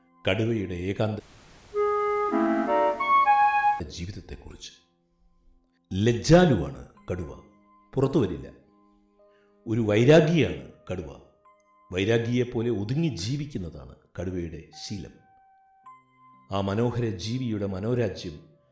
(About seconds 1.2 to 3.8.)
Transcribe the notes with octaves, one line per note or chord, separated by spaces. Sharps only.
G#4
A3 A#3 C4 C#4 E4
D#4 F#4 A4 D5 F5 A#5
C#6
G#5